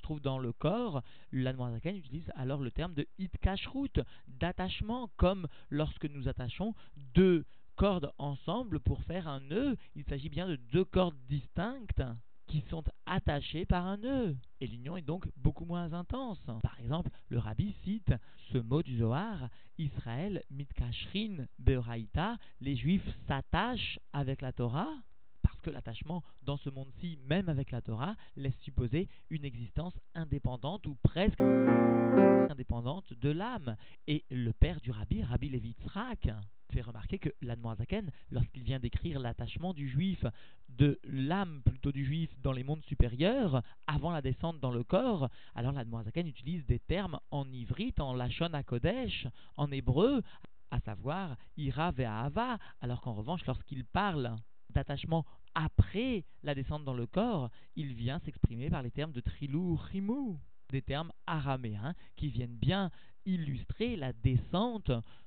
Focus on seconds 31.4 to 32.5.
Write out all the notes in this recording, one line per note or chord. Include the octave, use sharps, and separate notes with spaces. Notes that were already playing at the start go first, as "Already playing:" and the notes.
Already playing: A#2 G3 C4
A#2
G3 C4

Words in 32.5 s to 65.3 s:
indépendante de l'âme. Et le père du rabbi, Rabbi Levitzrak, fait remarquer que l'Admoazaken, lorsqu'il vient décrire l'attachement du juif, de l'âme plutôt du juif dans les mondes supérieurs, avant la descente dans le corps, alors l'Admoazaken utilise des termes en ivrite, en lachon à Kodesh, en hébreu, à savoir ira ve'ahava, alors qu'en revanche, lorsqu'il parle d'attachement après la descente dans le corps, il vient s'exprimer par les termes de trilou, des termes araméens qui viennent bien illustrer la descente